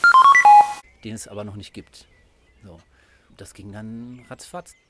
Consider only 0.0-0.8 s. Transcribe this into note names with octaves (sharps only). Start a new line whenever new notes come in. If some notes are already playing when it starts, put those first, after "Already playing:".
F6
C6
C#6
B6
G#5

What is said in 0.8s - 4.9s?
den es aber noch nicht gibt. So, das ging dann ratzfatz.